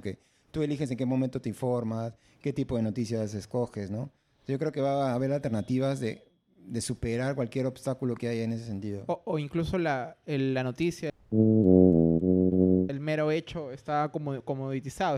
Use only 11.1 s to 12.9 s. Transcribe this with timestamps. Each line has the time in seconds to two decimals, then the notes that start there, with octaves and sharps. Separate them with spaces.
11.33 A2
11.63 F#2
11.92 E2
12.21 F#2
12.52 F#2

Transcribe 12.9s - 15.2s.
el mero hecho, está como comoditizado.